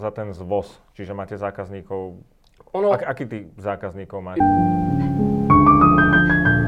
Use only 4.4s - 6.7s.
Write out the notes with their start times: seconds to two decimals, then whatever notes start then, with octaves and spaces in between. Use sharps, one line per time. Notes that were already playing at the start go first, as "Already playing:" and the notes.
Already playing: G2 D3 A#3 G5
4.56 F3
4.88 C#3
5.19 G#3
5.50 D2 C#6
5.66 D6
5.81 F3 D#6
5.98 G6
6.13 F3 G6
6.30 G#6
6.45 A#2 G6